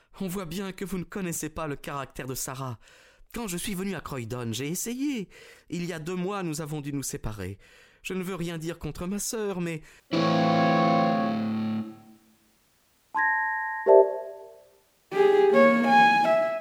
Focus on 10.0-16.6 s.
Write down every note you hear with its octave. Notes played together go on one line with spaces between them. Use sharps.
E3 A3 C4 D4 E4 F4 C#5
A5 C6 G#6 A#6
G4 A#4 C5 D5 E5 A5
G4 G#4
A#3 C#5
G#5
E5